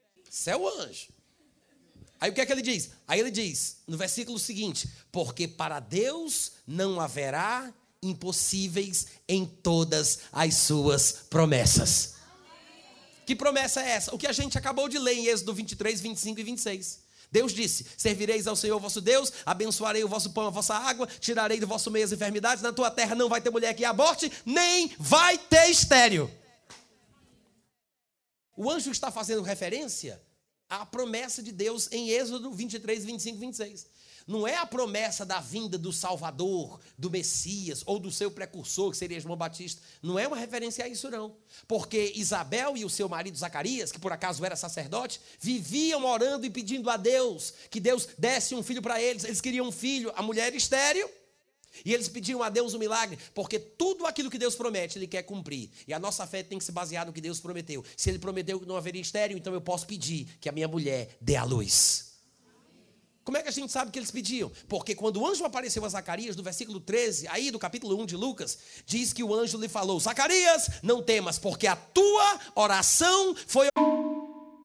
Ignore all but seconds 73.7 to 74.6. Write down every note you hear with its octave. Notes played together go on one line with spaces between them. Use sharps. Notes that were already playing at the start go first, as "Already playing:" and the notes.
B3 D4 D#4 D#5 A5 B5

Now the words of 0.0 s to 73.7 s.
Isso é o anjo. Aí o que é que ele diz? Aí ele diz, no versículo seguinte: Porque para Deus não haverá impossíveis em todas as suas promessas. Que promessa é essa? O que a gente acabou de ler em Êxodo 23, 25 e 26. Deus disse: Servireis ao Senhor vosso Deus, abençoarei o vosso pão, a vossa água, tirarei do vosso meio as enfermidades, na tua terra não vai ter mulher que aborte, nem vai ter estéreo. O anjo está fazendo referência à promessa de Deus em Êxodo 23, 25 e 26. Não é a promessa da vinda do Salvador, do Messias ou do seu precursor, que seria João Batista. Não é uma referência a isso, não. Porque Isabel e o seu marido Zacarias, que por acaso era sacerdote, viviam orando e pedindo a Deus que Deus desse um filho para eles. Eles queriam um filho, a mulher era estéreo. E eles pediam a Deus um milagre, porque tudo aquilo que Deus promete, Ele quer cumprir. E a nossa fé tem que se basear no que Deus prometeu. Se Ele prometeu que não haveria estéreo, então eu posso pedir que a minha mulher dê a luz. Como é que a gente sabe que eles pediam? Porque quando o anjo apareceu a Zacarias, no versículo 13, aí do capítulo 1 de Lucas, diz que o anjo lhe falou: Zacarias, não temas, porque a tua oração foi